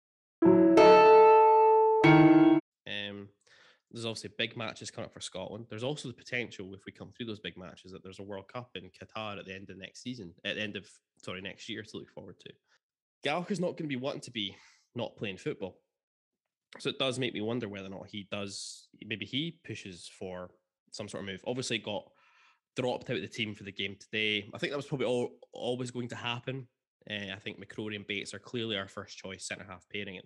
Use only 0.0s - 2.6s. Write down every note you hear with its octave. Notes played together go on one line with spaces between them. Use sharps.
F#3 E4
A4 D#5
D#3 E4 C#7